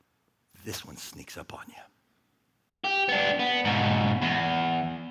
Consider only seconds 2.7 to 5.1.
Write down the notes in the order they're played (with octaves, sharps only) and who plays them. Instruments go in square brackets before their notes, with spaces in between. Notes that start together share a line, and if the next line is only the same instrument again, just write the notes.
[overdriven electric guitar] G4
B3 D4
B3
G#2 B2
E2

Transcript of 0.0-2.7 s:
This one sneaks up on you.